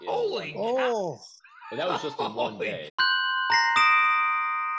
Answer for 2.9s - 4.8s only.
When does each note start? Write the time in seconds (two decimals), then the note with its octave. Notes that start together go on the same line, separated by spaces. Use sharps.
2.99 C6 F#6 G6 F#7
3.50 A#5 A#6 C7
3.76 D#6 A#6 D7 E7